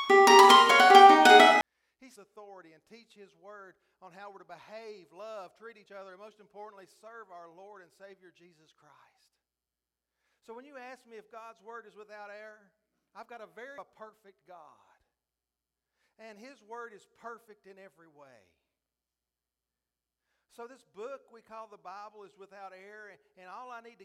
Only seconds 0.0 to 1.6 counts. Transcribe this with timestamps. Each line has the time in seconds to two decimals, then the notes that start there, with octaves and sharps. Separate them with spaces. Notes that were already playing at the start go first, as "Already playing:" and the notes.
Already playing: C#6
0.10 G4
0.27 G4 A#5
0.39 B5
0.49 A#4 C6
0.69 C#5 F5
0.80 F#5
0.90 G4 G5
1.09 D#4
1.25 G#4 F#5
1.40 E5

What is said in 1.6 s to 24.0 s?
He's authority and teach His Word on how we're to behave, love, treat each other, and most importantly, serve our Lord and Savior Jesus Christ. So when you ask me if God's Word is without error, I've got a very a perfect God. And His Word is perfect in every way. So, this book we call the Bible is without error, and all I need to